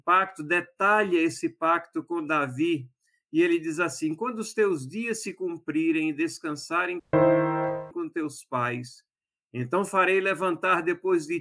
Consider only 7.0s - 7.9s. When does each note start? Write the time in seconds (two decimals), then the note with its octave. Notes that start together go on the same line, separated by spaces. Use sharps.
7.13 D#3 E4 C5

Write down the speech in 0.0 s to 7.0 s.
pacto, detalha esse pacto com Davi, e ele diz assim: Quando os teus dias se cumprirem e descansarem